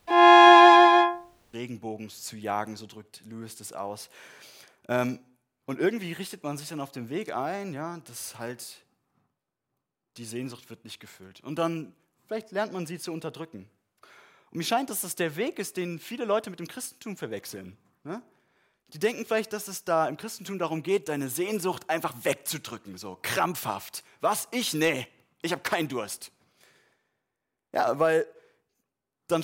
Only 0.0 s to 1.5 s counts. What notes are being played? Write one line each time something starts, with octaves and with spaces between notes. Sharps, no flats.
F4 G#5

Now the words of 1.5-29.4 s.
Regenbogens zu jagen, so drückt Lewis das aus. Ähm, und irgendwie richtet man sich dann auf dem Weg ein, ja, dass halt die Sehnsucht wird nicht gefüllt. Und dann, vielleicht lernt man sie zu unterdrücken. Und mir scheint, dass das der Weg ist, den viele Leute mit dem Christentum verwechseln. Ne? Die denken vielleicht, dass es da im Christentum darum geht, deine Sehnsucht einfach wegzudrücken, so krampfhaft. Was? Ich? Nee. Ich habe keinen Durst. Ja, weil dann